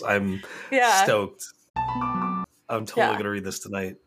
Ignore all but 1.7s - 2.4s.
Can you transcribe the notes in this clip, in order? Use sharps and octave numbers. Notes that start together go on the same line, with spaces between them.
B1 A5
B5
B3
D6
F#3
D6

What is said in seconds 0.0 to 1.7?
I'm yeah. stoked.